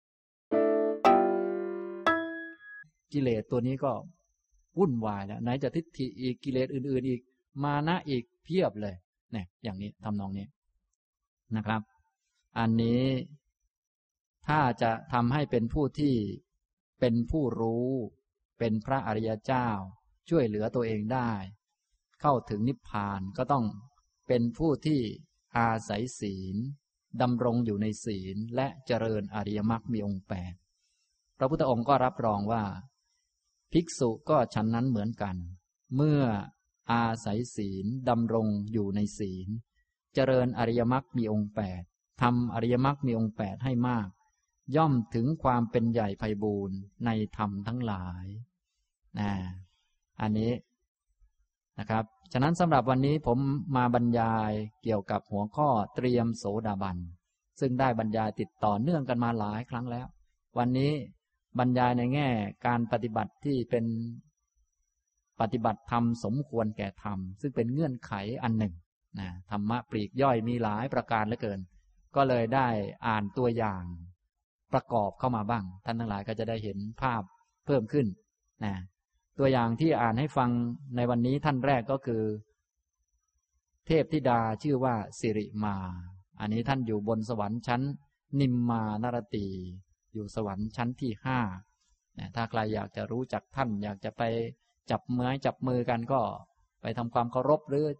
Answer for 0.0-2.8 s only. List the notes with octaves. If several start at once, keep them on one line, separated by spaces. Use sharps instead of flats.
A3 D4 E4
G3 B3 E4 F4 G5
E4 G#6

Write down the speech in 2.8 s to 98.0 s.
กิเลสตัวนี้ก็วุ่นวายแล้วไหนจะทิฏฐิอีกกิเลสอื่น ๆ อีกมานะอีกเพียบเลยเนี่ย อย่างนี้ทำนองนี้นะครับอันนี้ถ้าจะทำให้เป็นผู้ที่เป็นผู้รู้เป็นพระอริยเจ้าช่วยเหลือตัวเองได้เข้าถึงนิพพานก็ต้องเป็นผู้ที่อาศัยศีลดำรงอยู่ในศีลและเจริญอริยมรรคมีองค์แปดพระพุทธองค์ก็รับรองว่าภิกษุก็ฉันนั้นเหมือนกันเมื่ออาศัยศีลดำรงอยู่ในศีลเจริญอริยมรรคมีองค์แปดทำอริยมรรคมีองค์แปดให้มากย่อมถึงความเป็นใหญ่ไพบูรณ์ในธรรมทั้งหลายนะอันนี้นะครับ ฉะนั้นสำหรับวันนี้ผมมาบรรยายเกี่ยวกับหัวข้อเตรียมโสดาบันซึ่งได้บรรยายติดต่อเนื่องกันมาหลายครั้งแล้ววันนี้บรรยายในแง่การปฏิบัติที่เป็นปฏิบัติธรรมสมควรแก่ธรรม ซึ่งเป็นเงื่อนไขอันหนึ่งนะธรรมะปลีกย่อยมีหลายประการเหลือเกินก็เลยได้อ่านตัวอย่างประกอบเข้ามาบ้าง ท่านทั้งหลายก็จะได้เห็นภาพเพิ่มขึ้นนะตัวอย่างที่อ่านให้ฟังในวันนี้ท่านแรกก็คือเทพธิดาชื่อว่าสิริมาอันนี้ท่านอยู่บนสวรรค์ชั้นนิมมานารตีอยู่สวรรค์ชั้นที่ห้าถ้าใครอยากจะรู้จักท่าน อยากจะไปจับมือจับมือกันก็ไปทำความเคารพหรือ